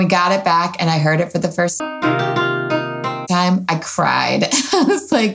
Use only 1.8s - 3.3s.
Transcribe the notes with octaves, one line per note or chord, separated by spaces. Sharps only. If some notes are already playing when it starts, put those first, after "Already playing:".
Already playing: C4 D#4
C3 D#3 A#3 F4
G4
F4
D#4
C4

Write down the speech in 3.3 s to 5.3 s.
time, I cried. I was like,